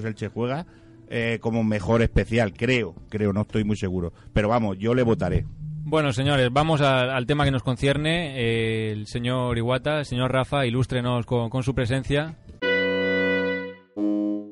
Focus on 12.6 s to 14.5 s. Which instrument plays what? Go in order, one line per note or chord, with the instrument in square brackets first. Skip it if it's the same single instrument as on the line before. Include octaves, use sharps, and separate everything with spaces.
[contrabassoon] F#2 [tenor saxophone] B4
[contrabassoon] G#2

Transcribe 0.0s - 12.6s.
El Che Juega eh, como mejor especial. Creo, creo, no estoy muy seguro. Pero vamos, yo le votaré. Bueno, señores, vamos a- al tema que nos concierne. Eh, el señor Iwata, el señor Rafa, ilústrenos con, con su presencia.